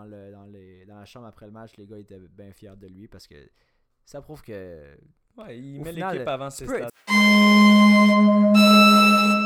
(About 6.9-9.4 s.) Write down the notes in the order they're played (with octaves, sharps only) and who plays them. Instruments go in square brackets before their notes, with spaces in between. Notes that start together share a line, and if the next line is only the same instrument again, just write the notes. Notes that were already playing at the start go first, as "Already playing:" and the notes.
[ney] G#3 [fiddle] C6
[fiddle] E6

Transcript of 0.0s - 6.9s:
le, dans, les, dans la chambre après le match, les gars étaient bien fier de lui parce que ça prouve que Ouais, il met l'équipe avant Tu ses peux, stats.